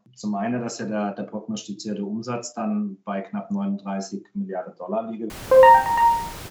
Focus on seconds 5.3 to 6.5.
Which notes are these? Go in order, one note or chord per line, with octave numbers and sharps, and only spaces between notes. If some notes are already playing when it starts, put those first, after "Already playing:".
C5
A#5
G5
A#5
A#5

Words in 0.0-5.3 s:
zum einen, dass ja der, der prognostizierte Umsatz dann bei knapp 39 Milliarden Dollar liegen